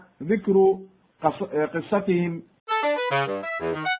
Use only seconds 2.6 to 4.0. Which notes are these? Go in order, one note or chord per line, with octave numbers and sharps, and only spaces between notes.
A4
D4
B4
C#3
G2
E5
E2
D#3
F#5